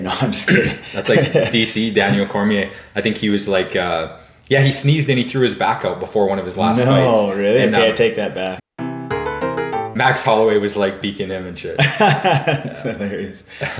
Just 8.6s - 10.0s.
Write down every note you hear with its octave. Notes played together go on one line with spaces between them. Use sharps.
C3 E3
D2 G#4 A#4
A4 B4
C3 E3 A#4 C5
G#4 A#4
A2 G4 A4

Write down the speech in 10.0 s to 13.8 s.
max holloway was like beaking him and shit That's hilarious.